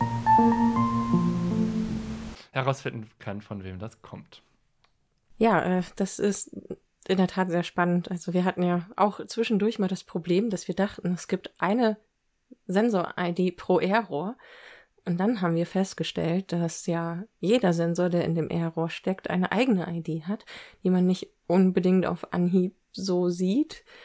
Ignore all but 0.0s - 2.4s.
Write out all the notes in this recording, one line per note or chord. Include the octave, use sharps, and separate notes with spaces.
A#2 A#5
A5
A#3
A#5
A#2 C6
F3
A3
C2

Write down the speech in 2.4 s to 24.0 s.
herausfinden kann, von wem das kommt. Ja, äh, das ist in der Tat sehr spannend. Also wir hatten ja auch zwischendurch mal das Problem, dass wir dachten, es gibt eine Sensor-ID pro Error. Und dann haben wir festgestellt, dass ja jeder Sensor, der in dem Error steckt, eine eigene ID hat, die man nicht unbedingt auf Anhieb so sieht.